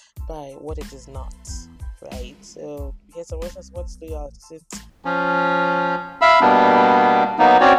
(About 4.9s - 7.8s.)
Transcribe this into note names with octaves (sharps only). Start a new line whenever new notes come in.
F3 C#4
E5 F5 B5 E6
B2 G3 A#3 B3 D4
F#3 A#3 B3 D#4
C4 C#4 F#4 C#5 D5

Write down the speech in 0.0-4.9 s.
by what it is not, right? So, here's reference what's loyalty.